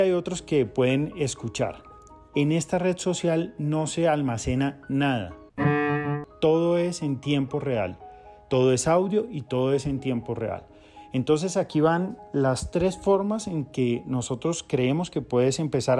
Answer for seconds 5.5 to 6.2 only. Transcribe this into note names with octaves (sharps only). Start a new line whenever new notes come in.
D3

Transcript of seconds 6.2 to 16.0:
todo es en tiempo real, todo es audio y todo es en tiempo real. Entonces aquí van las tres formas en que nosotros creemos que puedes empezar